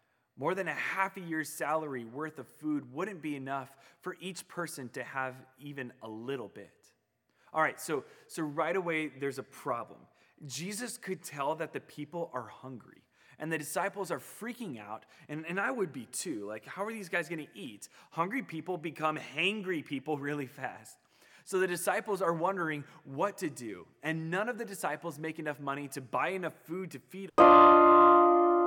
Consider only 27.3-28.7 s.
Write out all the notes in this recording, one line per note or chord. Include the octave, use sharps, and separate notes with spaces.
D4 F4 D#5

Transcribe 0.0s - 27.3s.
More than a half a year's salary worth of food wouldn't be enough for each person to have even a little bit. All right, so, so right away, there's a problem. Jesus could tell that the people are hungry and the disciples are freaking out, and, and I would be too. Like, how are these guys going to eat? Hungry people become hangry people really fast. So the disciples are wondering what to do. And none of the disciples make enough money to buy enough food to feed